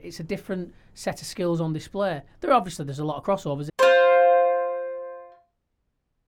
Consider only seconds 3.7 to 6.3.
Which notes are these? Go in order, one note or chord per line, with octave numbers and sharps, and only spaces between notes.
F4 C5